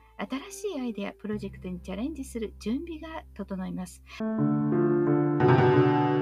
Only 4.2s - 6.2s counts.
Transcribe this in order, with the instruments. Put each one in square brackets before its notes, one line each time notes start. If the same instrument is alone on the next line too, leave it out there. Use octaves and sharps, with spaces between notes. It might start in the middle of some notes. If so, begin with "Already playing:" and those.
Already playing: [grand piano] A3
D3
F3
D3
[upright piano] B2 [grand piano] D3
[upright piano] C3
B2
[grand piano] D3